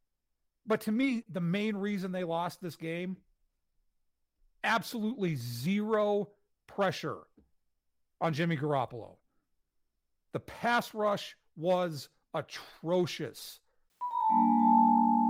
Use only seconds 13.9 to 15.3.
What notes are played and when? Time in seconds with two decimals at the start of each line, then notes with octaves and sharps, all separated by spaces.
14.01 B5
14.11 A#5
14.20 A5
14.29 G3 A#3 D4 G#5
14.59 A5
14.90 A#5